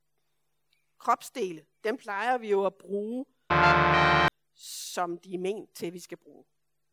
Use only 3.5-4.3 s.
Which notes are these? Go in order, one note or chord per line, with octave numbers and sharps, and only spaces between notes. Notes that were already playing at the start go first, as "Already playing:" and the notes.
Already playing: D#2 D3 F3
F5 A5
D#5 G5